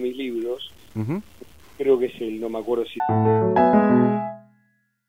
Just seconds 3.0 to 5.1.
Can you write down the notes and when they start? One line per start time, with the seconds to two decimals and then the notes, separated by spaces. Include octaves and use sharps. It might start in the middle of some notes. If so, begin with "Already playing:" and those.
Already playing: F#5 A5
3.09 A2
3.25 A3
3.41 F#3
3.56 B3 E5 G#5
3.73 G#3
3.89 B2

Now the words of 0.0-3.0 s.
mis libros, creo que es el, no me acuerdo si